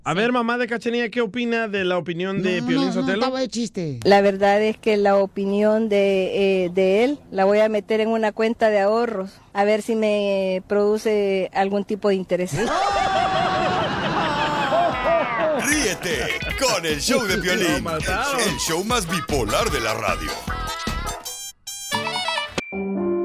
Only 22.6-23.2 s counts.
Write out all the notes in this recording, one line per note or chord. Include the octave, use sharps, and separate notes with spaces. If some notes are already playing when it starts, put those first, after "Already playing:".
Already playing: D7
G3
D4 F4